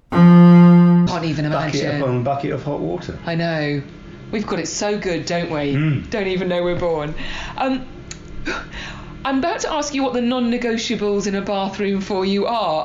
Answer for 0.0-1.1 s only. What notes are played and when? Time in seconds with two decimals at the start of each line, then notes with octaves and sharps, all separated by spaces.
0.11 F3